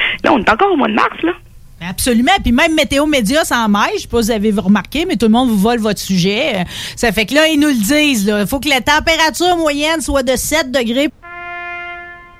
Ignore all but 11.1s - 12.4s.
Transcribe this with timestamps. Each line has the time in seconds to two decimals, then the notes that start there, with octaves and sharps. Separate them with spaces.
11.25 F4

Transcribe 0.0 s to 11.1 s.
Là, on est encore au mois de mars, là. Absolument. Puis même Météo Média s'en mêle. Je sais pas si vous avez remarqué, mais tout le monde vous vole votre sujet. Euh, Ça fait que là, ils nous le disent. Il faut que la température moyenne soit de 7 degrés.